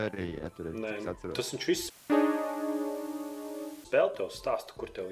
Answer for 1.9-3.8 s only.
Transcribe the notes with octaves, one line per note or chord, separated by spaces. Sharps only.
D4 D#4 G#4 C#5 D#5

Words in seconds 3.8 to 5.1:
spēlē tev stāstu, kur tev